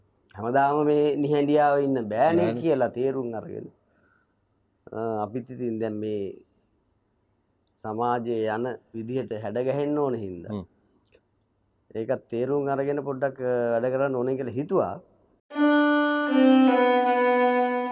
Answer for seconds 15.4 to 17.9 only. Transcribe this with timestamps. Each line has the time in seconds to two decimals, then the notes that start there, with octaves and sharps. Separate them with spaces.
15.52 D4
16.29 C4
16.67 B3
17.05 B3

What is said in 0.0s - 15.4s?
හැමදාම මේ නිහැඩියාව ඉන්න බෑනය කියලා තේරුම් අරගෙන අපිත් ඉතින් දැන් මේ සමාජයේ යන විදිහට හැඩගැහෙන්න ඕන හින්ද ඒකත් තේරුම් අරගෙන පොඩ්ඩක් වැඩ කරන්න ඕන කියලා හිතුවා.